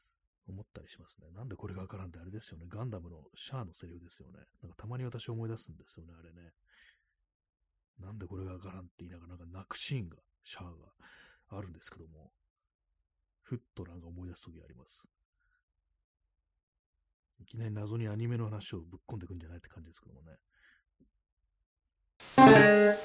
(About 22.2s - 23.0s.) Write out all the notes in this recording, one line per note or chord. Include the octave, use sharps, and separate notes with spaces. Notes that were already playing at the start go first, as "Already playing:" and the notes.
C4
A3
G#3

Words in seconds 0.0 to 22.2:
思ったりしますね。なんでこれがわからんってあれですよね。ガンダムのシャアのセリフですよね。なんかたまに私思い出すんですよね、あれね。なんでこれがわからんって言いながら、なんか泣くシーンが、シャアがあるんですけども、ふっとなんか思い出すときあります。いきなり謎にアニメの話をぶっ込んでくんじゃないって感じですけどもね。